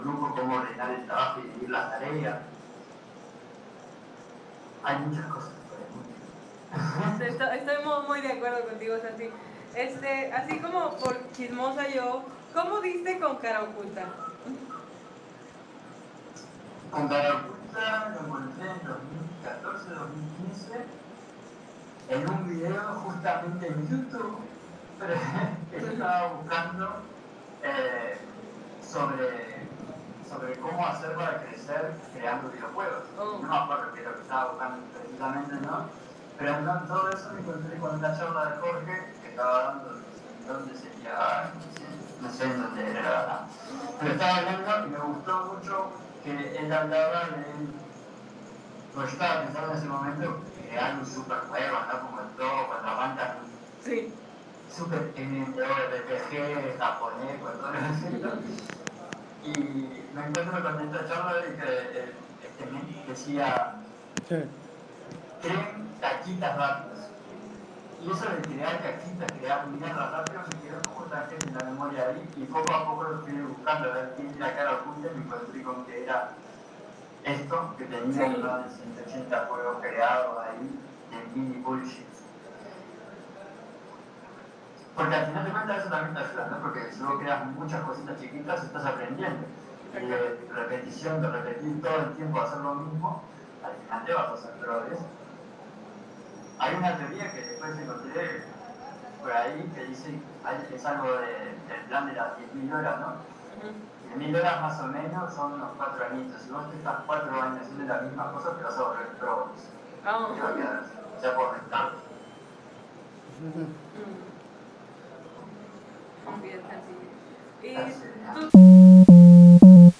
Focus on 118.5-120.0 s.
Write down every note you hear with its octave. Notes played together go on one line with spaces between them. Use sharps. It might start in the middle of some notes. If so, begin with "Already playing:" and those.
F#3
F3
F#3
F3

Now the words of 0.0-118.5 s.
grupo, cómo ordenar el trabajo y dividir las tareas. Hay muchas cosas muy, muy de acuerdo contigo, Santi. Este, así como por chismosa yo, ¿cómo diste con cara oculta? Con cara oculta lo encontré en 2014, 2015, en un video justamente en YouTube, pre- ella estaba buscando eh, sobre, sobre cómo hacer para crecer creando videojuegos. Oh. No me acuerdo qué lo que estaba buscando precisamente, ¿no? Pero en todo eso me encontré con la charla de Jorge que estaba dando, dónde sería, no sé en dónde era. Pero estaba hablando y me gustó mucho que él hablaba de pues yo estaba pensando en ese momento crear un super juego, ¿no? Como el todo, cuando aguantan Sí. super RPG japonés, con todo eso. Y me encuentro con esta charla de que este decía, creen caquitas rápidas. Y eso de crear caquitas, crear mierda rápido, se quedó gente en la memoria ahí, y poco a poco lo fui buscando, a ver quién la cara oculta, y me encontré con que era esto, que tenía Sí. más de 180 juegos creados ahí, de mini bullshit. Porque al final de cuentas eso también te ayuda, ¿no? Porque si vos creas muchas cositas chiquitas, estás aprendiendo. Y de repetición, de repetir todo el tiempo, hacer lo mismo, al final te vas a hacer pro de eso. Hay una teoría que después encontré por ahí que dice, hay- es algo de- del plan de las 10.000 horas, ¿no? Ujú. 10.000 horas más o menos son unos 4 añitos. Si vos te estás 4 años haciendo la misma cosa, te vas a volver pro. Ah, Te va a quedar así, o sea, por. ¿Y tú